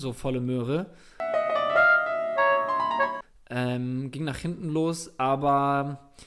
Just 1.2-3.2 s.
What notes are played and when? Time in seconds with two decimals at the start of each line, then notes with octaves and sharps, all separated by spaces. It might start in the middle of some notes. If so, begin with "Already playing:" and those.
Already playing: E5 F#5
1.34 D#5
1.50 D#5
1.55 D5
1.70 E5
1.76 D#5 F5
2.06 E5
2.37 C#5 A#5
2.68 C6
2.80 B5
2.91 A#5
2.99 C#5
3.02 B5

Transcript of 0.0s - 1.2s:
so volle Möhre.